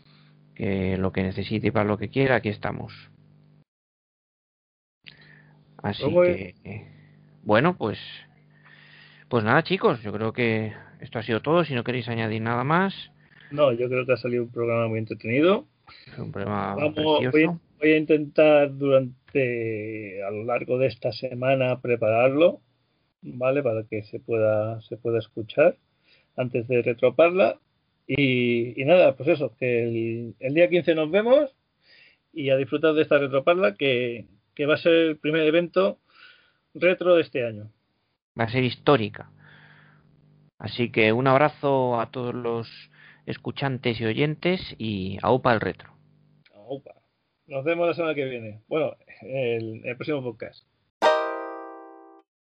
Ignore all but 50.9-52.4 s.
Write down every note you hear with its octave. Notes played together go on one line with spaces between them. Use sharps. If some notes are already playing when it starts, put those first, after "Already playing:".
E4 G4 A#4 C5 D#5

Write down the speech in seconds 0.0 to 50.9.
que lo que necesite y para lo que quiera, aquí estamos. Así que, bueno, pues, pues nada chicos, yo creo que esto ha sido todo. Si no queréis añadir nada más. No, yo creo que ha salido un programa muy entretenido. un programa Vamos, voy, voy, a intentar durante a lo largo de esta semana prepararlo, ¿vale? Para que se pueda se pueda escuchar antes de retroparla. Y, nada, pues eso, que el, día 15 nos vemos y a disfrutar de esta retroparla que, que va a ser el primer evento retro de este año. Va a ser histórica. Así que un abrazo a todos los escuchantes y oyentes y aupa el retro. Aupa. Nos vemos la semana que viene. Bueno, el, el próximo podcast.